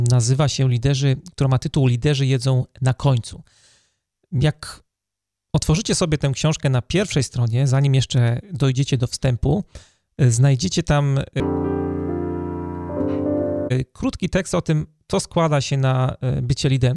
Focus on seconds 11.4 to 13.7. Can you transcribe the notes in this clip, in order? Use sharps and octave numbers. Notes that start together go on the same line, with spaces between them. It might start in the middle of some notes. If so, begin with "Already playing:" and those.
Already playing: F2 D3 G4
G4
F4
D4
G2 D3 C4
D4
F4
D4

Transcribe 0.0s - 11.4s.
nazywa się Liderzy, która ma tytuł Liderzy jedzą na końcu. Jak otworzycie sobie tę książkę na pierwszej stronie, zanim jeszcze dojdziecie do wstępu, znajdziecie tam